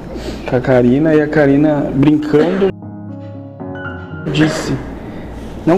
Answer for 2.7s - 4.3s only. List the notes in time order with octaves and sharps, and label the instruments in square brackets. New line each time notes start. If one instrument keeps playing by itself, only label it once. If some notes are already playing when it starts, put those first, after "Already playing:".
Already playing: [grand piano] G#2 F3
G#2
C#4
C#3
F#2
F#6
F2 F6
D#3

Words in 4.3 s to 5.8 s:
disse: Não